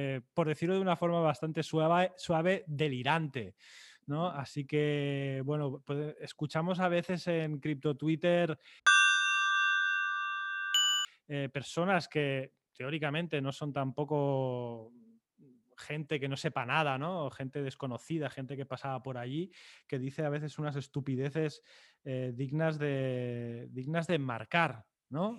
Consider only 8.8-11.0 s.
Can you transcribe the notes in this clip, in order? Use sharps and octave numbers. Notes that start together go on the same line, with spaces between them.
D6 F#6 G6
F#7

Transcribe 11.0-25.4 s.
eh, personas que teóricamente no son tampoco gente que no sepa nada, ¿no? Gente desconocida, gente que pasaba por allí, que dice a veces unas estupideces eh, dignas, de, dignas de marcar, ¿no?